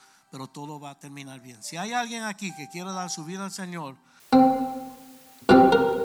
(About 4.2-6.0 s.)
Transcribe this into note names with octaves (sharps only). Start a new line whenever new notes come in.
C4
G2 G3 C4 F4
A#4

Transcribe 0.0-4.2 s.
pero todo va a terminar bien. Si hay alguien aquí que quiere dar su vida al Señor,